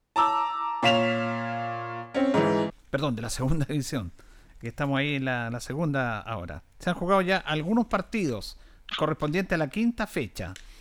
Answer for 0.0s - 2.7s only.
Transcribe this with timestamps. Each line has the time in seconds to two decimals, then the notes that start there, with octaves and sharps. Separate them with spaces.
0.16 A5 A#5 D6 E6
0.83 A#2 C#5 F5 B6 E7 F7
2.14 C4 C#4
2.34 G#2 E3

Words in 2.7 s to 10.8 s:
Perdón, de la segunda división. Que estamos ahí en la, segunda ahora. Se han jugado ya algunos partidos correspondientes a la quinta fecha.